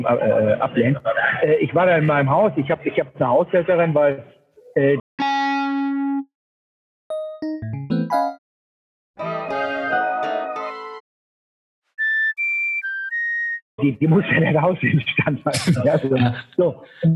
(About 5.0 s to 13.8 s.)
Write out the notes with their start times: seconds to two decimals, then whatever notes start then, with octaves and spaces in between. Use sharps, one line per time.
5.20 C#4 G#5
7.10 D#5
7.42 D#4
7.62 A2
7.73 C#3
7.90 E3 A3 B3 C4
8.10 C#4 D#5 F5 F#5 G#5 B5
9.19 E3 G3 A3 E4 D#5
9.50 C#4 G#4 F5 D#6 G6
9.92 A1 F#5
10.23 A3 A#3 D#4
10.56 A4 B5 C6
11.99 A6
12.38 D7
12.83 G6
13.11 A#6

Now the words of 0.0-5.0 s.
äh, ablehnen. Äh, ich war da in meinem Haus, ich habe ich hab eine Haushälterin, weil äh,